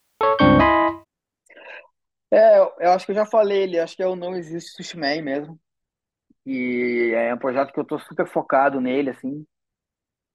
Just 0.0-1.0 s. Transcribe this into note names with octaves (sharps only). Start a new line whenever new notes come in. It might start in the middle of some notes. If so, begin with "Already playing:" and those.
A4 C#5
C#2 G2 C4 D4 C#6 G6
E4 D#5 G#5 B5 C6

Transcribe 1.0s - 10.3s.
É, eu acho que eu já falei, ele acho que é o Não Existe Sushi mesmo. E é um projeto que eu tô super focado nele, assim.